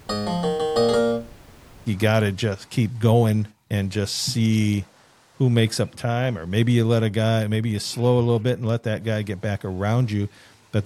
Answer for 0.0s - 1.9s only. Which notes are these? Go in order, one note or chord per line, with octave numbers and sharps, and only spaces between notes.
G#2 D#5
F3
D#3
D#3
A#2 D#5
G#4
A#2 A#4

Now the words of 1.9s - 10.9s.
you got to just keep going and just see who makes up time, or maybe you let a guy, maybe you slow a little bit and let that guy get back around you. But